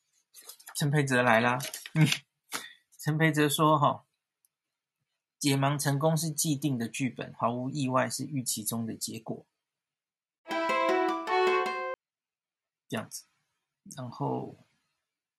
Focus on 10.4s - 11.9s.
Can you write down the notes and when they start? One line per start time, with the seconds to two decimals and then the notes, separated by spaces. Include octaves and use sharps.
10.50 E4 G5
10.69 C5
10.89 F#4
11.08 D6
11.27 F#4 A4
11.47 C5
11.66 C5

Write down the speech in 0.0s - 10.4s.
陈培哲来啦，嗯，陈培哲说：“哈，解盲成功是既定的剧本，毫无意外是预期中的结果。